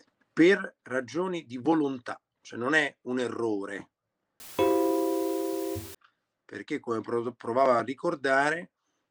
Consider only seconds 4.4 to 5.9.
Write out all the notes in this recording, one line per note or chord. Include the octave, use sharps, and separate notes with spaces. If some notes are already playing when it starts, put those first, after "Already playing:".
E4 F#4 G4 C5 F5 B5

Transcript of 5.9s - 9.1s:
perché come provava a ricordare,